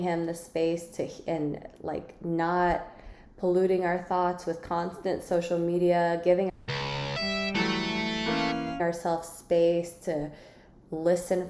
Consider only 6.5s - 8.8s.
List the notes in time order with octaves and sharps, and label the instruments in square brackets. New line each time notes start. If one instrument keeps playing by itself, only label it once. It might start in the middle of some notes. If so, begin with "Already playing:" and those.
[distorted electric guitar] C#2
[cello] G3 [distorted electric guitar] E5
[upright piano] E3 F#3 [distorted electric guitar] A3 A4
[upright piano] E3 A#3 [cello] C#4 F5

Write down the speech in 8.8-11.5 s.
ourselves space to listen